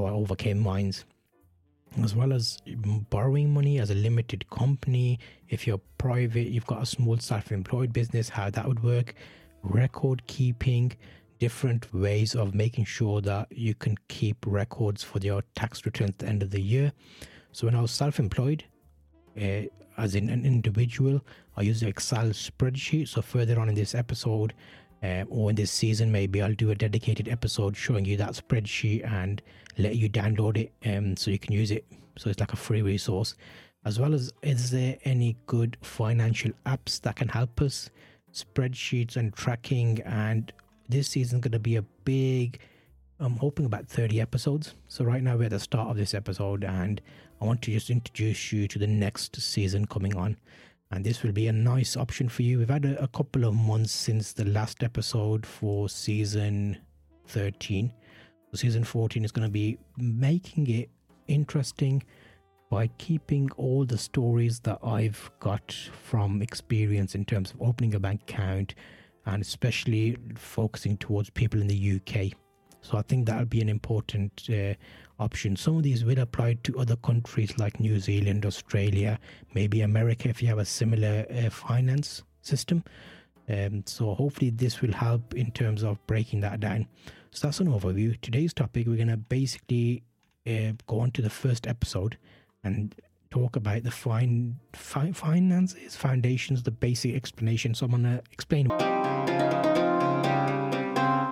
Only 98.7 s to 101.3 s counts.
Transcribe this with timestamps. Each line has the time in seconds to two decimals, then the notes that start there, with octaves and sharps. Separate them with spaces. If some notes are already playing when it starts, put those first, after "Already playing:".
Already playing: F3 D#4 F4
98.79 G3 C4 G4
99.04 C#3
99.27 C#3 F3 F4
99.39 D#4
99.51 F3
99.64 D#4
99.75 F3 C4 F4
100.00 C#3
100.23 C#3 G3 G4
100.48 G3
100.72 G3 C4 G4
100.96 C#3 C4 C5